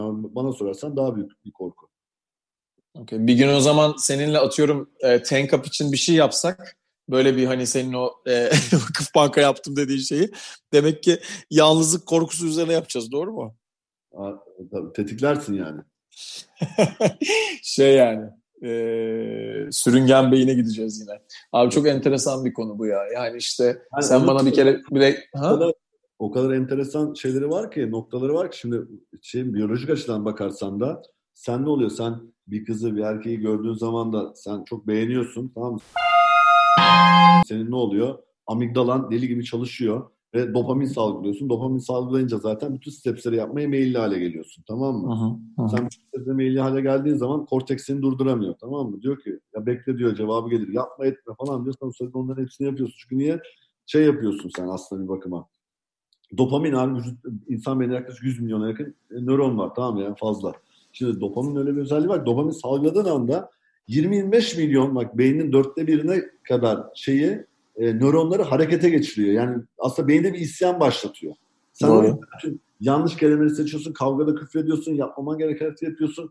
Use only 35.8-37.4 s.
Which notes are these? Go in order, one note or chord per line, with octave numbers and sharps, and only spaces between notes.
F5 D#6
F3 C5 G#5 A#5 C6